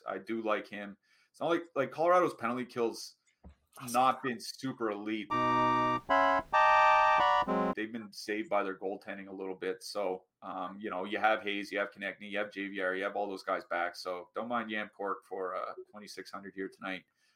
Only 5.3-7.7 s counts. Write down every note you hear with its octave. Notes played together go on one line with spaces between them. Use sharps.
B2 D#4 A#5 D6
C#4 C#5 E5 F#5 B5 C6
D#5 G5 A5 A#5 D6
D5 F#5 A#5 B5 C#6
F#3 G#3 C4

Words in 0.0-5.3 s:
I do like him. It's not like like Colorado's penalty kills not been super elite.